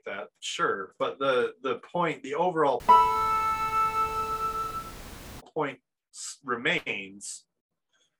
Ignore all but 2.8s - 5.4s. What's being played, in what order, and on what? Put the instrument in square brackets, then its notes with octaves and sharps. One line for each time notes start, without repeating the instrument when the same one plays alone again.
[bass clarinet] A4 [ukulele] B5 [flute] E6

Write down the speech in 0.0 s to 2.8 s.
that, sure. But the the point, the overall